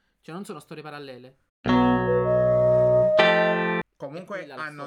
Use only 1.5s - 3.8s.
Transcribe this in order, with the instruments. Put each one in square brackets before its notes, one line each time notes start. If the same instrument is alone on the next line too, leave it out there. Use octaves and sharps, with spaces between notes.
[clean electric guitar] B1 F#3 [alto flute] B3
[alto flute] B4
D#5
[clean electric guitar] F3 A3 G4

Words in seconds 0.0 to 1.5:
Cioè non sono storie parallele.